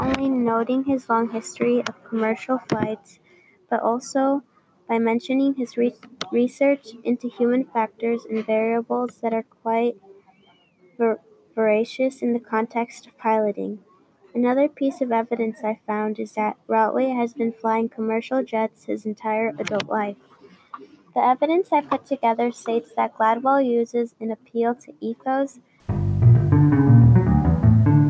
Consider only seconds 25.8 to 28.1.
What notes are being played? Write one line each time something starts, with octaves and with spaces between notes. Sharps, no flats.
G1
A#1
G1
D3
C#3
A#2
D#1
F#3
D2
E2
A2
D3